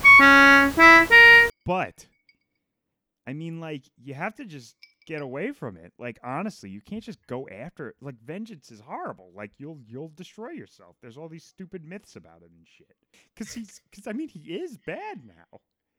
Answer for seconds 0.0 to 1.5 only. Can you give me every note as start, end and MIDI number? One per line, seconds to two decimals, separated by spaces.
0.05 0.19 85
0.20 0.65 61
0.79 0.99 64
1.11 1.42 70